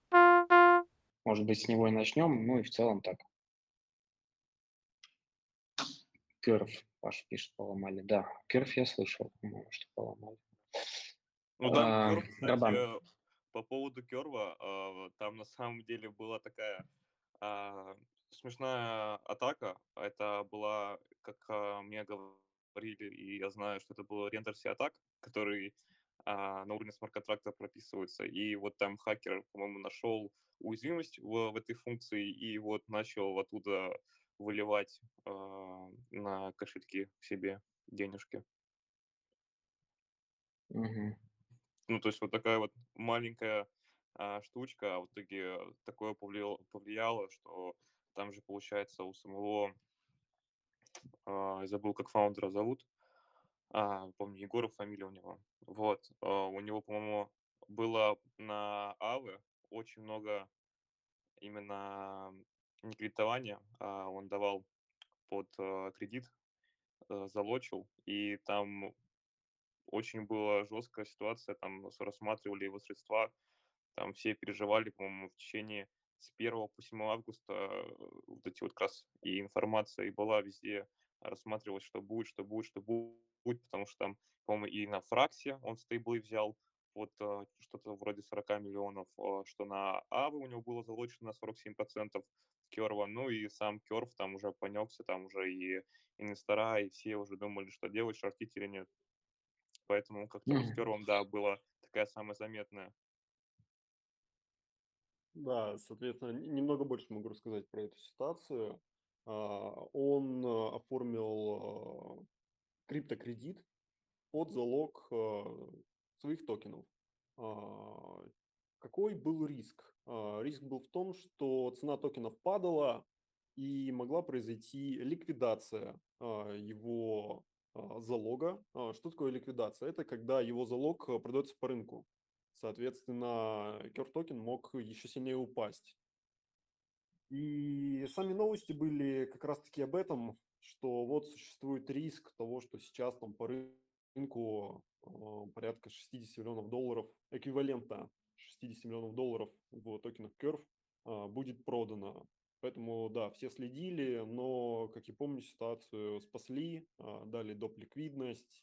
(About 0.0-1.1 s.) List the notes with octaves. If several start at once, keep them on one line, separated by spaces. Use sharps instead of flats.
F4
F4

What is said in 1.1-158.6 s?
может быть, с него и начнем. Ну и в целом так. Керф, Паш пишет, поломали. Да, Керф я слышал, по-моему, что поломали. Ну да, а, Керф, кстати, по поводу Керва, а, там на самом деле была такая а, смешная атака. Это была, как а, мне говорили, и я знаю, что это был рендерси атак, который на уровне смарт-контракта прописывается. И вот там хакер, по-моему, нашел уязвимость в, в этой функции и вот начал оттуда выливать э, на кошельки себе денежки. Угу. Ну, то есть вот такая вот маленькая а, штучка, а в итоге такое повлияло, повлияло, что там же, получается, у самого, а, забыл, как фаундера зовут, а, помню, Егоров фамилия у него, вот, а, у него, по-моему, было на Авы очень много именно не кредитования, а он давал под а, кредит, а, залочил, и там очень была жесткая ситуация, там рассматривали его средства, там все переживали, по-моему, в течение с 1 по 7 августа э, вот эти вот как раз и информация и была везде, рассматривалась, что будет, что будет, что будет, потому что там, по-моему, и на Фраксе он стейблы взял, вот э, что-то вроде 40 миллионов, э, что на Авы у него было залочено на 47% Керва, ну и сам Керв там уже понекся, там уже и инвестора, и все уже думали, что делать, шортить или нет. Поэтому как-то mm-hmm. с Кервом, да, была такая самая заметная. Да, соответственно, немного больше могу рассказать про эту ситуацию. А, он а, оформил криптокредит под залог своих токенов. Какой был риск? Риск был в том, что цена токенов падала и могла произойти ликвидация его залога. Что такое ликвидация? Это когда его залог продается по рынку. Соответственно, Curve токен мог еще сильнее упасть. И сами новости были как раз-таки об этом, что вот существует риск того, что сейчас там по рынку а, порядка 60 миллионов долларов, эквивалента 60 миллионов долларов в токенах Curve а, будет продано. Поэтому, да, все следили, но, как я помню, ситуацию спасли, а, дали доп. ликвидность,